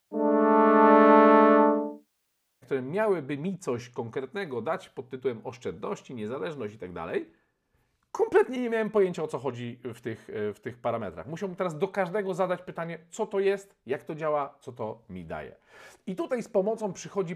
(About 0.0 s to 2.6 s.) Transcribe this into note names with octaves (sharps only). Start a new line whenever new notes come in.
G#3 A3 D4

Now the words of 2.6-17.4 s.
które miałyby mi coś konkretnego dać pod tytułem oszczędności, niezależność i tak kompletnie nie miałem pojęcia o co chodzi w tych, e, w tych parametrach. Musiałbym teraz do każdego zadać pytanie, co to jest, jak to działa, co to mi daje. I tutaj z pomocą przychodzi